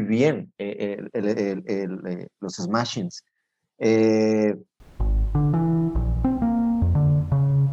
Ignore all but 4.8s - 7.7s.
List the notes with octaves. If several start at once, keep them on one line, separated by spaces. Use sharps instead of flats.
G#1
D3
E3
A#1
C4
A#3
F2
D3
C#3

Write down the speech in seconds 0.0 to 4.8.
bien eh, eh, los smashings. Eh,